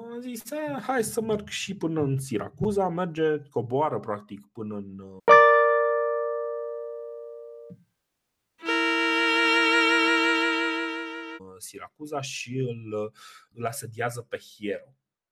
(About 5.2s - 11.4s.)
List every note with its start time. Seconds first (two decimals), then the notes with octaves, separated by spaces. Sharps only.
5.28 A#4 D5 D6 A6
8.62 E4 A#4